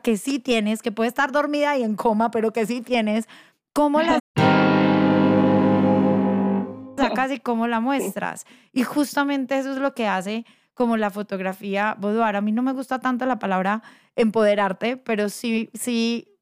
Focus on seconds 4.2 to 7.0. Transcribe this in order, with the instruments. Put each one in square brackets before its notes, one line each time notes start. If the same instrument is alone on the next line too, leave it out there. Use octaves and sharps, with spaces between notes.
[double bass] G#2 C4 [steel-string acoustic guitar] D#3 [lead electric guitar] G3 B3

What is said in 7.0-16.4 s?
sacas y cómo la muestras. Y justamente eso es lo que hace como la fotografía boudoir. A mí no me gusta tanto la palabra empoderarte, pero sí, sí,